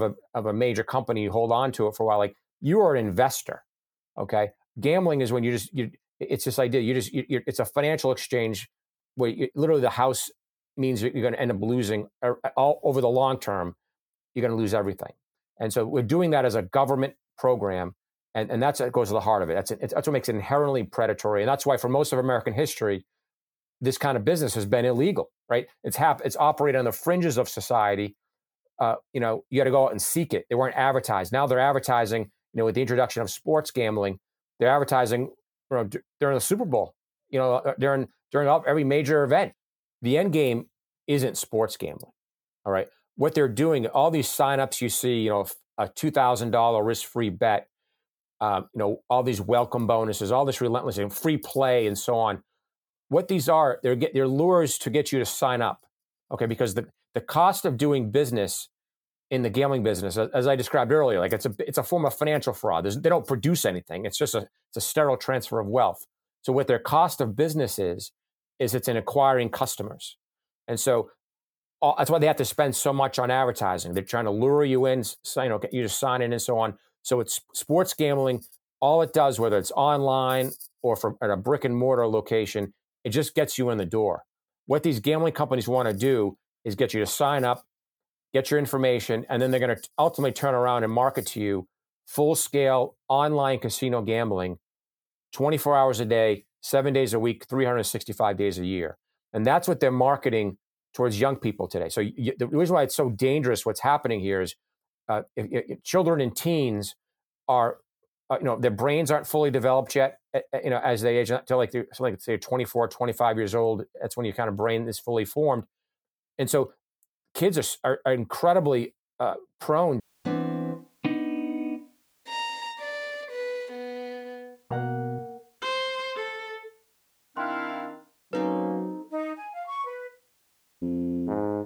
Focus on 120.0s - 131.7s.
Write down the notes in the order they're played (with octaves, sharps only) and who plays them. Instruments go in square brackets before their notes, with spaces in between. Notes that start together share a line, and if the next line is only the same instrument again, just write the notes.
[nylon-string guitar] E3 B3 C4 D4
[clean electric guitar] B3 D4 D#4
[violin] A#5
D5
B4
B3
[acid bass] B2 [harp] A#3 F5 F#5
[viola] C5
A4
[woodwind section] D#3 C4 D4 [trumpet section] E4 F5 [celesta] G5 C6 F#6
[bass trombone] F#3 [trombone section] A#3 C#4 [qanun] C4 D#4 A4 [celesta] B4
[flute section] D#4
G#5
F5
C#6
B4
[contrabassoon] F2
[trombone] G#2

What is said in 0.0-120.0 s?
a of a major company, you hold on to it for a while, like you are an investor. Okay, gambling is when you just you. It's this idea. You just you, it's a financial exchange where you, literally the house means you're going to end up losing all over the long term. You're going to lose everything. And so we're doing that as a government program. And, and that's that goes to the heart of it. That's, it, that's what makes it inherently predatory. And that's why for most of American history, this kind of business has been illegal, right? It's hap- it's operated on the fringes of society. Uh, you know, you got to go out and seek it. They weren't advertised. Now they're advertising, you know, with the introduction of sports gambling, they're advertising you know, during the Super Bowl, you know, uh, during during every major event. The end game isn't sports gambling. All right. What they're doing, all these signups you see, you know, a $2,000 risk free bet, um, you know, all these welcome bonuses, all this relentless and free play and so on. What these are, they're, get, they're lures to get you to sign up. Okay. Because the, the cost of doing business in the gambling business, as I described earlier, like it's a, it's a form of financial fraud. There's, they don't produce anything. It's just a, it's a sterile transfer of wealth. So what their cost of business is, is it's in acquiring customers. And so all, that's why they have to spend so much on advertising. They're trying to lure you in, you know, you just sign in and so on. So it's sports gambling. All it does, whether it's online or from at a brick and mortar location, it just gets you in the door. What these gambling companies want to do is get you to sign up, get your information, and then they're going to ultimately turn around and market to you full scale online casino gambling 24 hours a day, seven days a week, 365 days a year. And that's what they're marketing towards young people today. So the reason why it's so dangerous, what's happening here is uh, if, if children and teens are, uh, you know, their brains aren't fully developed yet, uh you know, as they age until like, something like say 24, 25 years old. That's when your kind of brain is fully formed. And so kids are, are, are incredibly uh, prone